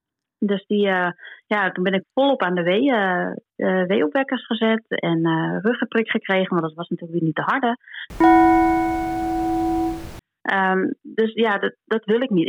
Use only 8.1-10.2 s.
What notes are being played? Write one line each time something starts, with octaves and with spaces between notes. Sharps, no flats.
E4 F#5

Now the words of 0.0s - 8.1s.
Dus die, ja, toen ben ik volop aan de weeën, weeopwekkers gezet en ruggenprik gekregen, want dat was natuurlijk weer niet te harde.